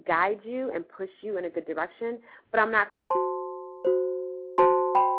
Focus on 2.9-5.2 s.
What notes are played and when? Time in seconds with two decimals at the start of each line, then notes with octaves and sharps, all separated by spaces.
3.10 F#4 C5 A5 C6
3.85 F#4 C5
4.58 F#4 C5 A5 C6
4.95 G5 B5